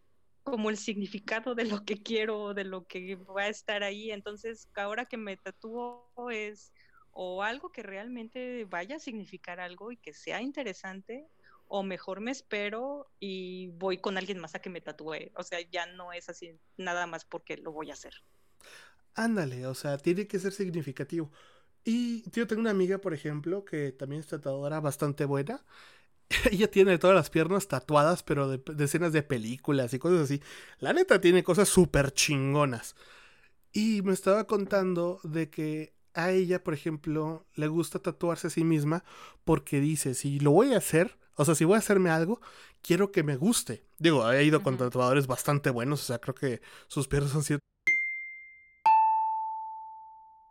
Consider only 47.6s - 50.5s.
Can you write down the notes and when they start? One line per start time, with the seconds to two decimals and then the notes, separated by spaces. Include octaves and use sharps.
47.87 C7
48.86 A5